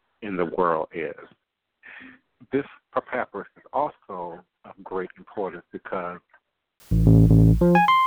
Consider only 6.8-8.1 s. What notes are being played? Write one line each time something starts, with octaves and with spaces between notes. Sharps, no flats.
A1
A1
A1
F3
G#5
C6